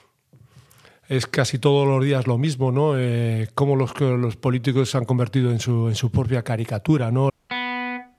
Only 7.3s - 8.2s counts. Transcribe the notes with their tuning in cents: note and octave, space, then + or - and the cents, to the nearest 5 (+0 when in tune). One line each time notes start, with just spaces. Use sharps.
B3 +0